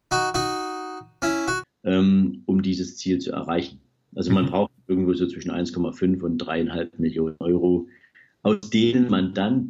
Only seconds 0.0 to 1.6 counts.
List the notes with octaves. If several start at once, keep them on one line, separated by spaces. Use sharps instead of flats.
D#4 F#4
D#4 F#4
C#4 E4
F#4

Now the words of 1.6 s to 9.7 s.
ähm, um dieses Ziel zu erreichen. Also man mhm. braucht irgendwo so zwischen 1,5 und 3,5 Millionen Euro, aus denen man dann